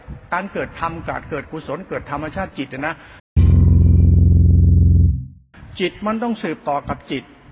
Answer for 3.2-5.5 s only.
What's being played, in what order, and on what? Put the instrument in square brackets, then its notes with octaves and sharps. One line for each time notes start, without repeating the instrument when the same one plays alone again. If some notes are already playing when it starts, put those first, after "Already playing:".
[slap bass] C2 F2 B3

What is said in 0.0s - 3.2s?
การเกิดธรรมการเกิดกุศลเกิดธรรมชาติจิตนะ